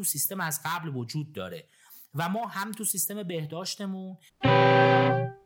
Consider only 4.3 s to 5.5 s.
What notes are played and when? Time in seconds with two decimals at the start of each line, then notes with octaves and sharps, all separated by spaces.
4.45 B2 D#3 F3 C4 G4 B4 C#5